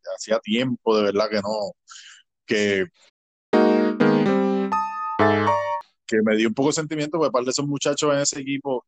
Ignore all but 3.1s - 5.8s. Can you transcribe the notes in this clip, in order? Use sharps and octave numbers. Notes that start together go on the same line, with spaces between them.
G#3 A#3 D#4 F#4
D#3 G#3 A#3 B3
G3 C4
A5 D#6
G#2 A4 E5 G#5 A6
D5 A#5 C#6